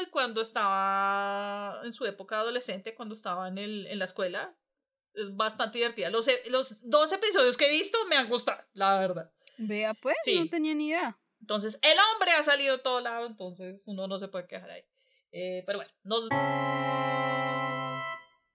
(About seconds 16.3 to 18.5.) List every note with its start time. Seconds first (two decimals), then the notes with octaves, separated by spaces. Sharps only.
16.31 C#3 C4 C#4 E5 A5 B5 C6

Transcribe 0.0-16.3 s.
y cuando estaba en su época adolescente, cuando estaba en, el, en la escuela. Es bastante divertida. Los, e, los dos episodios que he visto me han gustado, la verdad. Vea, pues, no tenía ni idea. Entonces, el hombre ha salido de todo lado, entonces uno no se puede quejar ahí. Eh, pero bueno, nos